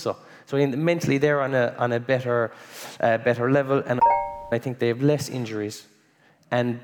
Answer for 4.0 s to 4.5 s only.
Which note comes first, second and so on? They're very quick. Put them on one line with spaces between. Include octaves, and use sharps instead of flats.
A#5 D5 G5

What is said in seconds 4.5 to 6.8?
I think they have less injuries, and